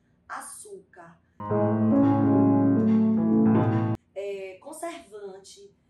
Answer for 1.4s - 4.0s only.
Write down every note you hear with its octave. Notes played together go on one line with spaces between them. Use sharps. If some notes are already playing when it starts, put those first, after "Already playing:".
Already playing: G#2
A2 G#3
A3
A2 C#4
A2
C#3
G#3
F#3
A3
E3
C#3
A2
B2
A2